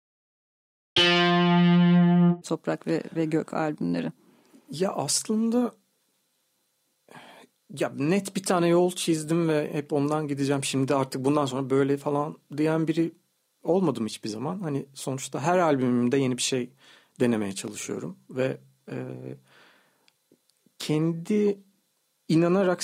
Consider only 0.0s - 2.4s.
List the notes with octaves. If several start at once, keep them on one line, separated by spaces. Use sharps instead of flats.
F3